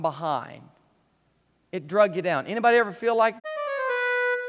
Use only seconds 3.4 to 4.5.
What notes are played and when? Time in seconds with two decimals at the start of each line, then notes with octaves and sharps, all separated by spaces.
3.45 D#5
3.56 D5
3.67 C#5
3.78 C5
3.89 B4